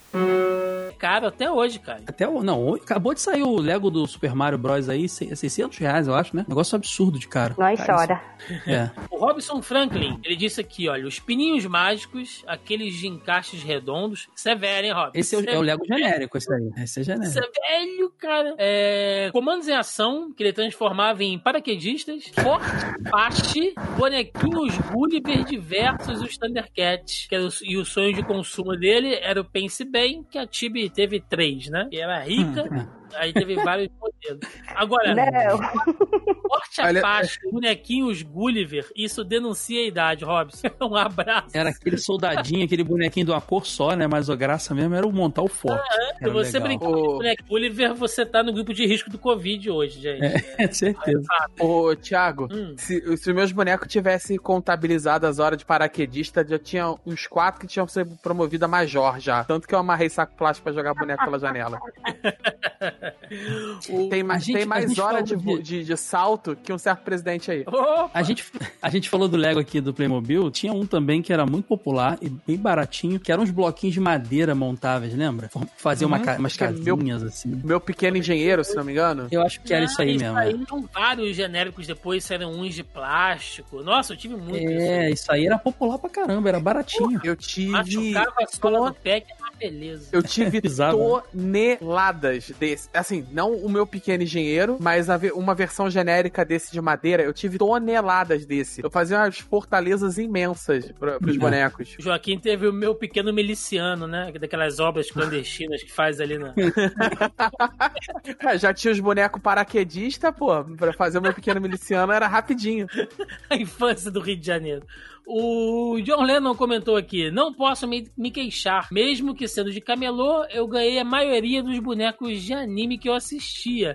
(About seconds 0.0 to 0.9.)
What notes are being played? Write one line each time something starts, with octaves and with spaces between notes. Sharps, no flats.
F#3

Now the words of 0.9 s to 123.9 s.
caro até hoje, cara. Até o. Não, hoje- acabou de sair o Lego do Super Mario Bros. aí, se- 600 reais, eu acho, né? Negócio absurdo de caro. Nós Caríssimo. chora. É. O Robson Franklin, ele disse aqui, olha, os pininhos mágicos, aqueles de encaixes redondos, isso é velho, hein, Robson? Esse é o, Isso é o Lego genérico, esse aí. Esse é Isso genérico. é velho, cara. É, comandos em ação, que ele transformava em paraquedistas, Forte Pache, bonequinhos Gulliver diversos e os Thundercats. O- e o sonho de consumo dele era o Pense Bem, que a Tibi teve três, né? Que era rica, Hum, aí teve vários modelos. Agora, Não. Forte Olha, Apache, bonequinhos Gulliver, isso denuncia a idade, Robson. Um abraço. Era aquele soldadinho, aquele bonequinho de uma cor só, né? Mas a graça mesmo era o montar o forte. Se Era você legal. brincar com O- boneco Gulliver, você tá no grupo de risco do Covid hoje, gente. É, certeza. Ô, Thiago, Hum. se, se os meus bonecos tivessem contabilizado as horas de paraquedista, já tinha uns quatro que tinham sido promovido a major já. Tanto que eu amarrei saco plástico pra jogar boneco pela janela. Tem, mais- gente- tem mais hora de, de- de, de salto que um certo presidente aí. Opa! A gente, a gente falou do Lego aqui do Playmobil, tinha um também que era muito popular e bem baratinho, que eram uns bloquinhos de madeira montáveis, lembra? Fazia uma Uhum, umas é meu- casinhas assim. Meu pequeno engenheiro, se não me engano. Eu acho que era isso aí mesmo. é. São vários genéricos depois, saíram uns de plástico. Nossa, eu tive muito É, isso aí era popular pra caramba, era baratinho. Eu isso. tive. Machucava a sola do pé, que é uma beleza. Eu tive né? toneladas desse. Assim, não o meu pequeno engenheiro, mas uma versão genérica desse de madeira. Eu tive toneladas desse. Eu fazia umas fortalezas imensas pra, pros Não. bonecos. O Joaquim teve o meu pequeno miliciano, né? Daquelas obras clandestinas que faz ali na. Ah, Já tinha os bonecos paraquedista, pô. Pra fazer o meu pequeno miliciano era rapidinho. a infância do Rio de Janeiro. O John Lennon comentou aqui: Não posso me, me queixar. Mesmo que sendo de camelô, eu ganhei a maioria dos bonecos de anime que eu assistia.